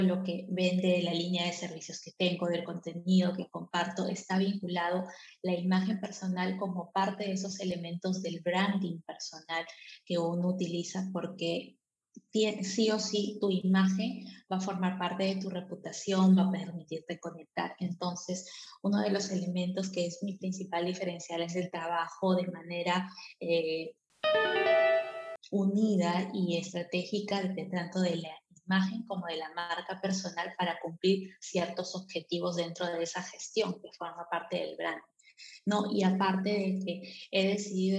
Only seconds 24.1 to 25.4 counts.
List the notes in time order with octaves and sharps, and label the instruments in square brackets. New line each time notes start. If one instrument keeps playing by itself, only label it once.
[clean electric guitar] D#5
A4
F#4
G4
E5